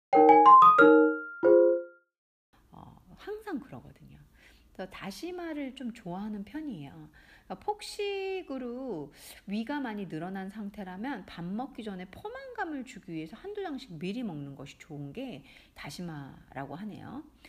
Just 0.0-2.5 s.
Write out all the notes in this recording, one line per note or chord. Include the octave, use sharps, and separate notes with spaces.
D#4 A#4 C#5 G5
G#5
C6
D#6
D#4 A#4 C#5 F6
F4 G#4 C5